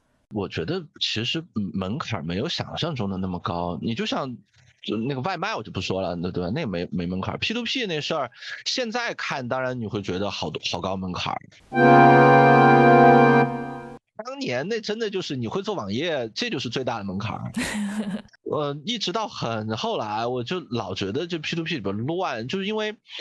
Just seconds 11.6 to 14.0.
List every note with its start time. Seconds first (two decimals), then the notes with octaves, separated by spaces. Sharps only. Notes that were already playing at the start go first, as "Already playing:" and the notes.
11.74 C#3 A#3 B3 F4 G5